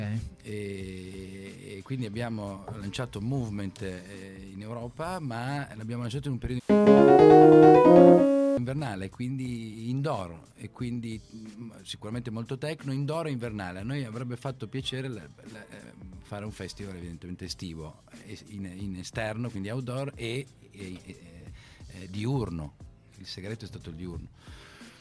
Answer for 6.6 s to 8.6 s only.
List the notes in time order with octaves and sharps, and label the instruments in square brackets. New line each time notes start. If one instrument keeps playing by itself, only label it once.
[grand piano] G#3
[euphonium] C#3 [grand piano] G#3
[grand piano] F4
F#4
[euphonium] D#3 [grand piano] G#4
[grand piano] F#4
F4
F4
F#4
B4
[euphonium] F3 [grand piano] D#4
[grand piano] C#4
D#4
C#4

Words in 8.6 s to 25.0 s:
invernale, quindi indoor, e quindi mm, sicuramente molto tecno, indoor e invernale. A noi avrebbe fatto piacere la, la, eh, fare un festival evidentemente estivo, in, in esterno, quindi outdoor e, e, e diurno. Il segreto è stato il diurno